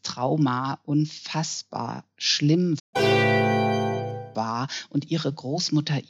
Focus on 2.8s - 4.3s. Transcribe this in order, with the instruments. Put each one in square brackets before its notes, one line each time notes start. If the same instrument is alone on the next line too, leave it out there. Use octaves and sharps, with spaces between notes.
[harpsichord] A2 C#3 [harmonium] F3 A3 [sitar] G4 B4 [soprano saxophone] G5